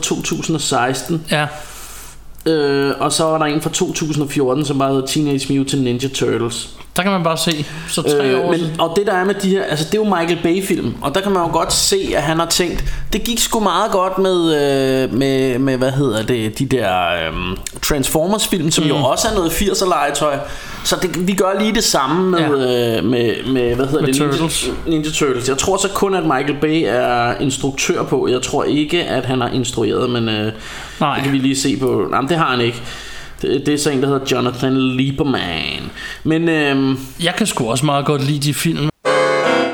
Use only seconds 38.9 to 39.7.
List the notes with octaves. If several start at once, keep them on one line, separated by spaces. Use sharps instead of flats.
D3 F#3 A3 F#4 G#4 C5
F#2 C3 E3 A#3 C4 E4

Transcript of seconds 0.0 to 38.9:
2016. Ja, Øh, og så var der en fra 2014, som bare hedder Teenage Mutant Ninja Turtles. Der kan man bare se. Så tre Øh, år men, siden. og det der er med de her Altså det er jo Michael Bay film Og der kan man jo godt se at han har tænkt Det gik sgu meget godt med øh, med, med hvad hedder det De der øh, Transformers film Som mm. jo også er noget 80'er legetøj Så det, vi gør lige det samme med, Ja. øh, med, med Hvad hedder Med det Turtles. Ninja, Ninja Turtles Jeg tror så kun at Michael Bay er instruktør på Jeg tror ikke at han har instrueret Men øh, Nej. det kan vi lige se på Nej men det har han ikke det, det er så en der hedder Jonathan Lieberman Men øhm, Jeg kan sgu også meget godt lide de film.